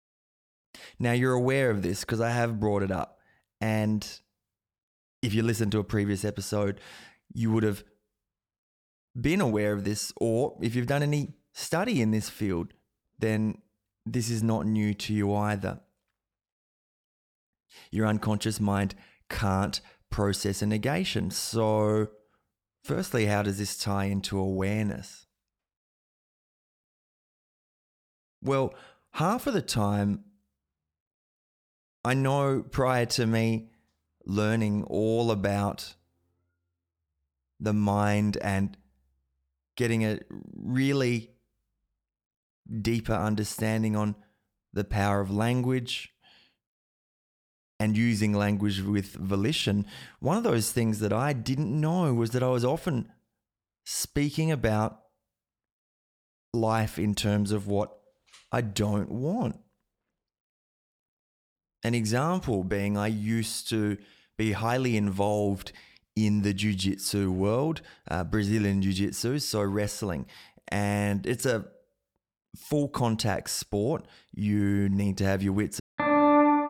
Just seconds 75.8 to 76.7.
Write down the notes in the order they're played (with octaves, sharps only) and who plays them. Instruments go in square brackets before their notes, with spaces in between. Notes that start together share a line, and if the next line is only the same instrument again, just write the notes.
[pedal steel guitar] D4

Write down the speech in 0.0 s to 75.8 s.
Now, you're aware of this because I have brought it up. And if you listened to a previous episode, you would have been aware of this, or if you've done any study in this field, then this is not new to you either. Your unconscious mind can't process a negation. So, firstly, how does this tie into awareness? Well, half of the time, I know prior to me learning all about the mind and getting a really deeper understanding on the power of language and using language with volition, one of those things that I didn't know was that I was often speaking about life in terms of what I don't want. An example being, I used to be highly involved in the jiu-jitsu world, uh, Brazilian jiu-jitsu, so wrestling. And it's a full contact sport, you need to have your wits